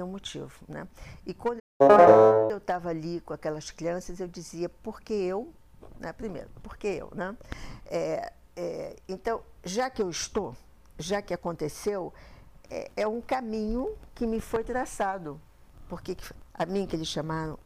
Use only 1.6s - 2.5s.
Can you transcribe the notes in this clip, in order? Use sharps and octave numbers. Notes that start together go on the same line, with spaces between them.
C#3
G#3
F3
A2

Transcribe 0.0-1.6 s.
um motivo, né? E quando